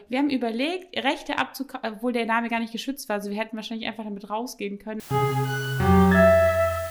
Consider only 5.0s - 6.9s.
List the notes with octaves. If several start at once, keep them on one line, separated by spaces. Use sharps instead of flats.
C3 G#4
F#6
F2 F#3 G4
E5 G#6 A6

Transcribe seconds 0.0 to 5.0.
Wir haben überlegt, Rechte abzukaufen, obwohl der Name gar nicht geschützt war. Also wir hätten wahrscheinlich einfach damit rausgehen können.